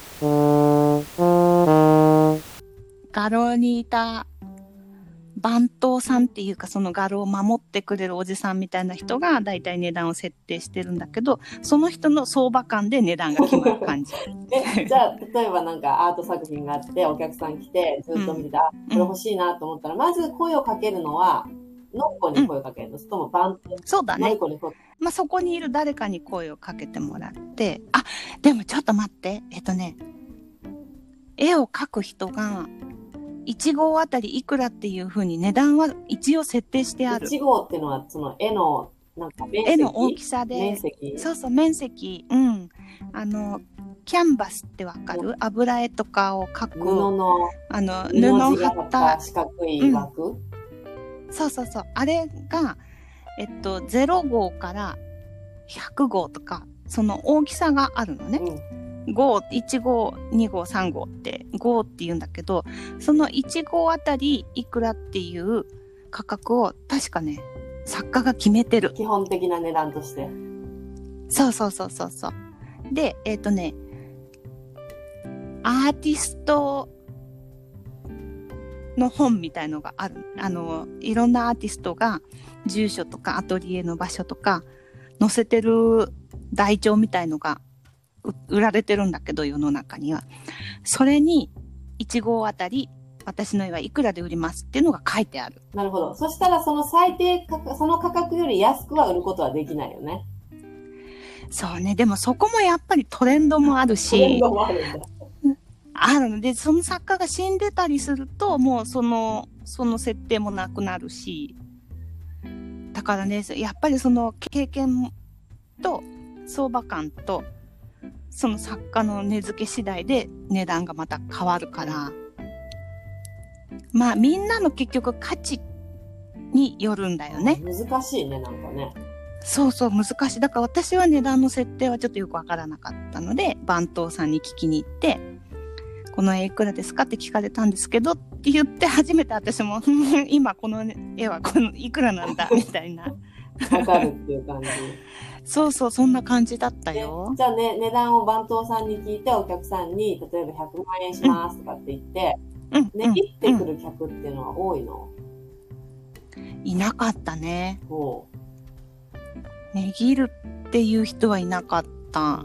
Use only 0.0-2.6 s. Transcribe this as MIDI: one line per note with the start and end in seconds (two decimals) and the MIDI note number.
0.23 0.97 50
1.19 1.63 53
1.67 2.33 51